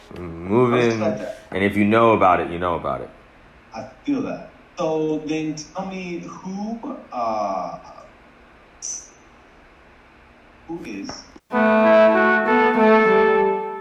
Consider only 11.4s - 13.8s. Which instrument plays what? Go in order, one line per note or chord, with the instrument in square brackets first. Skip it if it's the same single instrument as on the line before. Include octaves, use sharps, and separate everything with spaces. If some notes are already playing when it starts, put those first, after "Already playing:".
[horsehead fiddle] A3 [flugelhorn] B3
[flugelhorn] E4
F#4
[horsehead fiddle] B3 [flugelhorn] A4
[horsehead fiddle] A3 [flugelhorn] A4
[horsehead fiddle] G3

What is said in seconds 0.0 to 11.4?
moving and if you know about it, you know about it. I feel that. So then, tell me who, uh, who is